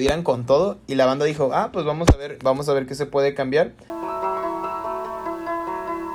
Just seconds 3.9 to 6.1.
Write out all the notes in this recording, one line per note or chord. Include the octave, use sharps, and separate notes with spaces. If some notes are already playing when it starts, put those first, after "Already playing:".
Already playing: A3 E4
F#3
E6
F#3 E6
C#6
E4
F#3 E6
A3
A3
E4
E4
F#3
E4